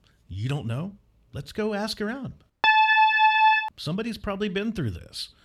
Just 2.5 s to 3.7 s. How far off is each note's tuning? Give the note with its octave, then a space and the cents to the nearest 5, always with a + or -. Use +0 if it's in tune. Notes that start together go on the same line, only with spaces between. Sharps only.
A5 -20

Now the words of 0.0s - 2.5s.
You don't know. Let's go ask around.